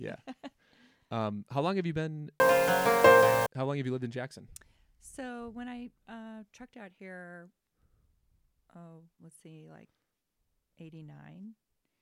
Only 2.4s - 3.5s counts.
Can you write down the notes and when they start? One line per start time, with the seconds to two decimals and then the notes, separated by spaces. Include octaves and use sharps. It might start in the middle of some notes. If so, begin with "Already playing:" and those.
Already playing: C#3 F3 A#3 C5
2.49 F4
2.68 F#3
2.85 A#3
3.04 A#2 C5
3.23 A#2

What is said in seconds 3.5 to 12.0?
How long have you lived in Jackson? So when I uh, trucked out here, oh, let's see, like '89,